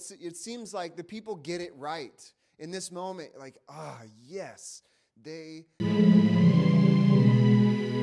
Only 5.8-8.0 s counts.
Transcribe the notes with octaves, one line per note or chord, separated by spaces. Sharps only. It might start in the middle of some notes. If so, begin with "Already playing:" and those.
Already playing: A2 F3 G#3 B5
C#3 E3 G3 C6
B2 G#3 B5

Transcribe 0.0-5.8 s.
it seems like the people get it right in this moment. Like, ah, yes, they